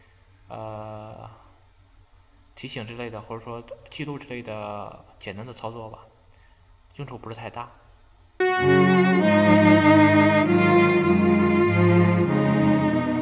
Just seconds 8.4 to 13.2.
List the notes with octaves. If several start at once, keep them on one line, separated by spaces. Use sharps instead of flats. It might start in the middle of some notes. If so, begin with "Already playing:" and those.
Already playing: F#4
F#2 C#3 F#3
G#2 F3 G#3 D#4
G#2 D#3 G#3
G#2 D#3 F#3 F4
F#2 D#3 G#3 F4
G#2 F3 G#3
F2 C#3 G#3 D#4
B2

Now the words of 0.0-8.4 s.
呃，提醒之类的，或者说记录之类的简单的操作吧，用处不是太大。